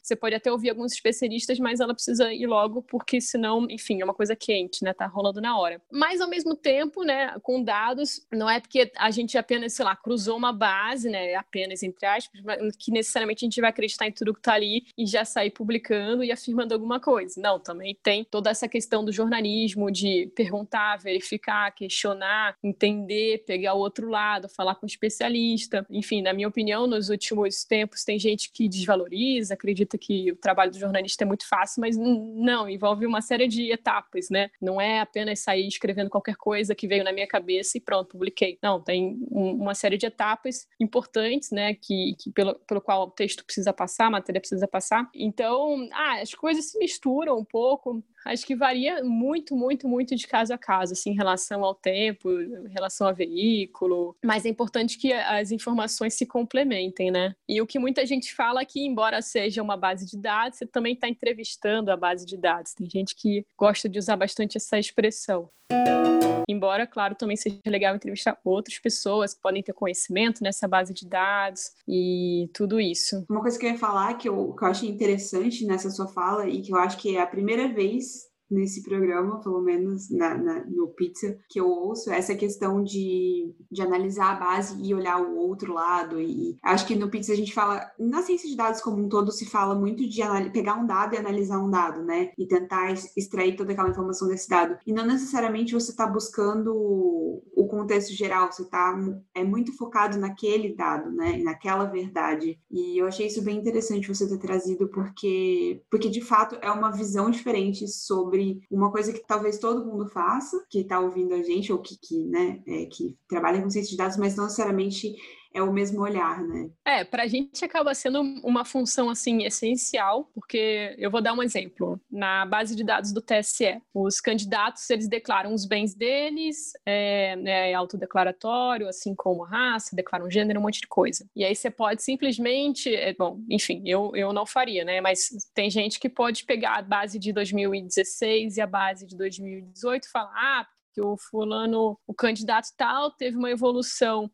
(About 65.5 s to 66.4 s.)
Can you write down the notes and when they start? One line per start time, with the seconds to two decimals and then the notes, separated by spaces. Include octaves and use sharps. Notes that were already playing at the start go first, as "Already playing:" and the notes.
65.70 B3
65.86 E3 C#5 D#5 F#5
66.04 F#5 A#5
66.21 A#2 E3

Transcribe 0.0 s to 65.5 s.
Você pode até ouvir alguns especialistas, mas ela precisa ir logo porque senão, enfim, é uma coisa quente, né? Tá rolando na hora. Mas ao mesmo tempo, né, com dados, não é porque a gente apenas, sei lá, cruzou uma base, né, apenas entre aspas, que necessariamente a gente vai acreditar em tudo que tá ali e já sair publicando e afirmando alguma coisa. Não, também tem toda essa questão do jornalismo de perguntar, verificar, questionar, entender, pegar o outro lado, falar com o especialista. Enfim, na minha opinião, opinião, nos últimos tempos tem gente que desvaloriza, acredita que o trabalho do jornalista é muito fácil, mas não, envolve uma série de etapas, né? Não é apenas sair escrevendo qualquer coisa que veio na minha cabeça e pronto, publiquei. Não, tem uma série de etapas importantes, né, que, que pelo, pelo qual o texto precisa passar, a matéria precisa passar. Então, ah, as coisas se misturam um pouco acho que varia muito, muito, muito de caso a caso, assim, em relação ao tempo, em relação ao veículo. Mas é importante que as informações se complementem, né? E o que muita gente fala é que, embora seja uma base de dados, você também está entrevistando a base de dados. Tem gente que gosta de usar bastante essa expressão.